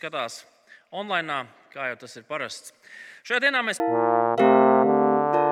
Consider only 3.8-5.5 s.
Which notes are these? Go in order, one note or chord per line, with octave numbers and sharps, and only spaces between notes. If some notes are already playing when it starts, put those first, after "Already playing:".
Already playing: E4 A#4 F5 A5
A#2
C3 A3 C4 G4 A#4 F5
D3
F4 A#4 D5 A5